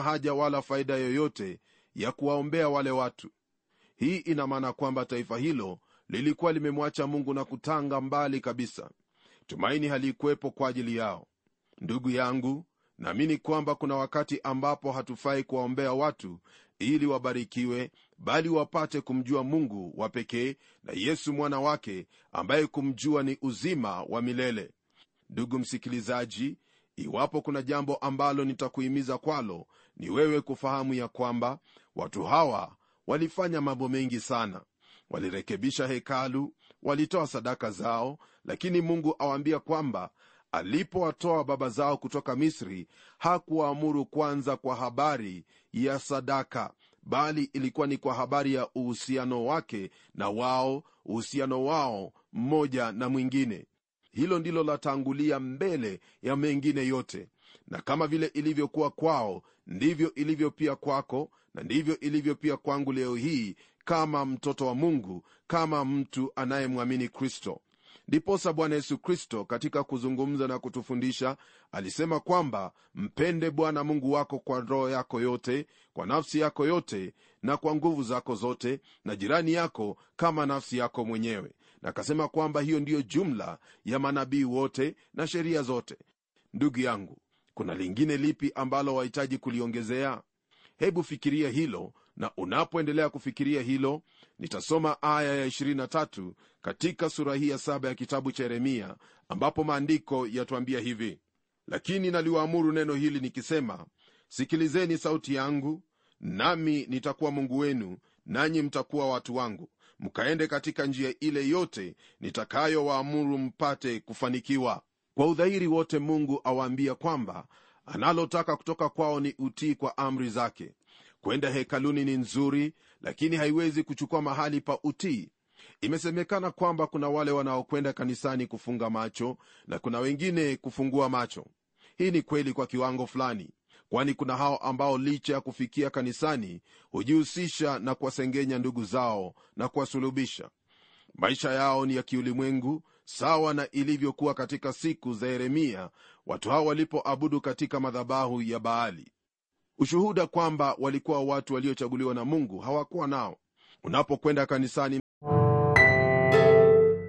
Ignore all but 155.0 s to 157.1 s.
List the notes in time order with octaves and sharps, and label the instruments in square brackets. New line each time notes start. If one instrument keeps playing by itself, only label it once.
[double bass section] G2 B2 E3 [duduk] D3
[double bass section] G1 F3 [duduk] C3 [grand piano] B6
[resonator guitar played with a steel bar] G#4 A4 E5